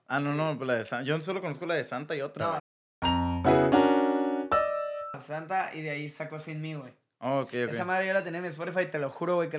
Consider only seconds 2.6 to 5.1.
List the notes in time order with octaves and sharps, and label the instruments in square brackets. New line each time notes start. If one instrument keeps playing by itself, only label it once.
[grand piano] F2 A#5 F7
C#3 B3 E4 F#4 G#4 B4
C#4 D4 F#4 A#4
D5 D#5 E6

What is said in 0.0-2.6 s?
Ah, no, no, la de Santa. Yo solo conozco la de Santa y otra.